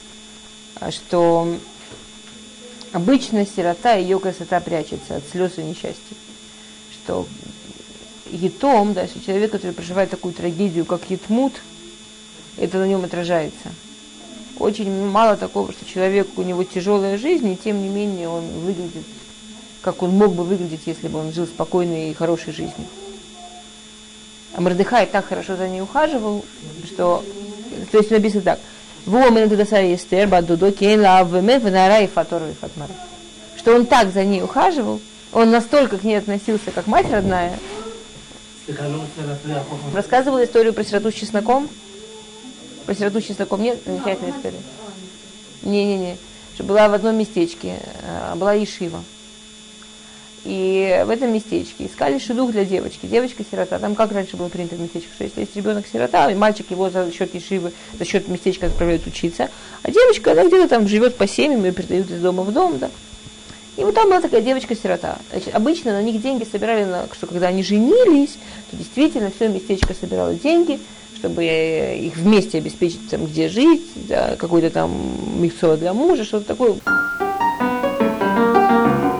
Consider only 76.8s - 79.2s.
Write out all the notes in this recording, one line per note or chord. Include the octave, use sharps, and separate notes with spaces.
F6
G4
A#5
B3
C#5
A3
G3
A#3
G4
A#3
C#2
F#2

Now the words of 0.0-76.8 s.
что обычно сирота, ее красота прячется от слез и несчастья. Что етом, да, если человек, который проживает такую трагедию, как етмут, это на нем отражается. Очень мало такого, что человек, у него тяжелая жизнь, и тем не менее он выглядит, как он мог бы выглядеть, если бы он жил спокойной и хорошей жизнью. А Мордыхай так хорошо за ней ухаживал, что... То есть написано так. Вомен Дудасари Эстер, Бадудо, Кейн Лав, Венара и Фатор и Фатмара. Что он так за ней ухаживал, он настолько к ней относился, как мать родная, Рассказывала историю про сироту с чесноком? Про сироту с чесноком нет? Замечательная история. Не-не-не. Что была в одном местечке, а, была Ишива. И в этом местечке искали шедух для девочки. Девочка-сирота. Там как раньше было принято в местечке, что если есть ребенок-сирота, и мальчик его за счет Ешивы, за счет местечка отправляют учиться, а девочка, она где-то там живет по семьям, ее передают из дома в дом, да. И вот там была такая девочка-сирота. Значит, обычно на них деньги собирали, на, что когда они женились, то действительно все местечко собирало деньги, чтобы их вместе обеспечить, там, где жить, да, какой-то там миксо для мужа, что-то такое.